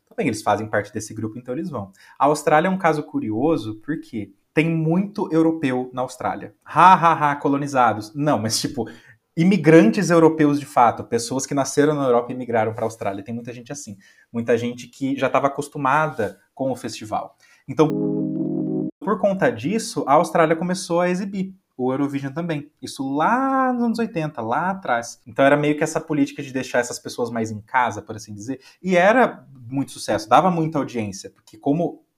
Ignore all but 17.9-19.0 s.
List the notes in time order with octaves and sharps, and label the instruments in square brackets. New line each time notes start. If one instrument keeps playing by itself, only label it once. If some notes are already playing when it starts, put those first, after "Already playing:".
Already playing: [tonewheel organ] D#3 G3 C4 D#4 G#4
E4
F4
F#4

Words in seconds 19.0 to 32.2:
por conta disso, a Austrália começou a exibir o Eurovision também. Isso lá nos anos 80, lá atrás. Então era meio que essa política de deixar essas pessoas mais em casa, por assim dizer. E era muito sucesso, dava muita audiência, porque como